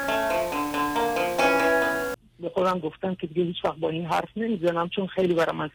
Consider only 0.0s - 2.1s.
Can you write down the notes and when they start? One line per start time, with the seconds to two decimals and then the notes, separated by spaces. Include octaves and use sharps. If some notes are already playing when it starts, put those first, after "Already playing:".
Already playing: C#4
0.08 A3
0.30 F3
0.52 D3
0.74 D3
0.96 A#3
1.16 F3
1.38 E3 C#4
1.59 E3
1.82 B3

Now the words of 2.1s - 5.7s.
به خودم گفتم که دیگه هیچ وقت با این حرف نمی‌زنم چون خیلی برای من